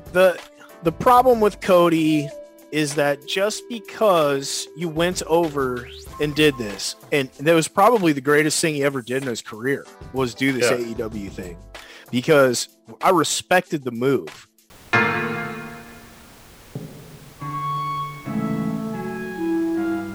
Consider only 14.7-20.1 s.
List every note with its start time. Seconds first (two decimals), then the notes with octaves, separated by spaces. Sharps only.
14.93 D#3 A3 A#3 F4
17.41 D3 C#6
18.25 G#2 C#3 E3 A3 E5
18.94 F#3 G#5
19.36 E4
19.77 G2 F5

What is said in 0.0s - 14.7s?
The the problem with Cody is that just because you went over and did this, and that was probably the greatest thing he ever did in his career was do this yeah. AEW thing, because I respected the move.